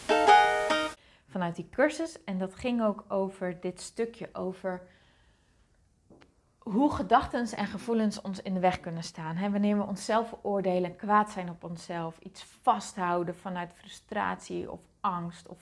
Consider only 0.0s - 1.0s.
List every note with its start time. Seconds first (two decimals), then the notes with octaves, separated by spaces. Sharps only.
0.09 D#4 A4 F5
0.27 G#4 A#4 D#5 F#5
0.70 D#4 A#4 D#5